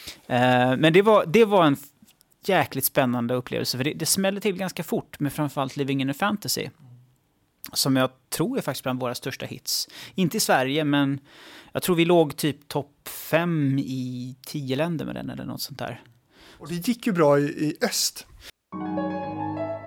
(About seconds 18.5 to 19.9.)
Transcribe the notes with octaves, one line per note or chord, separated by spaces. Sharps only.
F#2 D#3 G#3 D#4 C#6
F#5
G#5
C#5
G#5
G#1 G#2 D#3 G#5
A5
E5